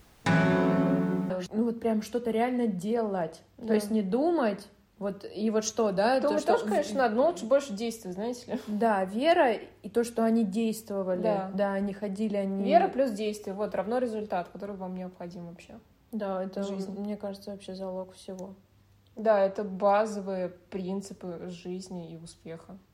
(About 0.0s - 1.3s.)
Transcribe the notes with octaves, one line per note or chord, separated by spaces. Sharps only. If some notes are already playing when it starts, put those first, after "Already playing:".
E3 F#3 A3 C4 C#4